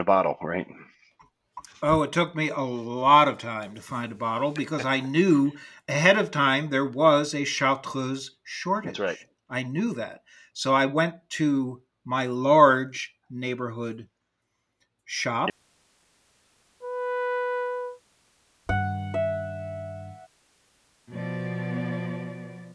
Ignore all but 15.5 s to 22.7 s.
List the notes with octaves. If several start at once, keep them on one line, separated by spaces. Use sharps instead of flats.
B4
G2 D#3 F#5
E5
B2 F3 B3 D5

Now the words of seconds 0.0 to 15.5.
bottle, right? Oh, it took me a lot of time to find a bottle because I knew ahead of time there was a Chartreuse shortage. That's right. I knew that. So I went to my large neighborhood shop